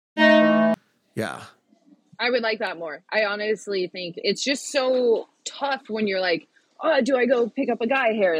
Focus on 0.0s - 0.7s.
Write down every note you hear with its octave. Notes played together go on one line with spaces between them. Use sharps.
A3 D#4
E3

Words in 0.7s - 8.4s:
Yeah. I would like that more. I honestly think it's just so tough when you're like, oh, do I go pick up a guy here?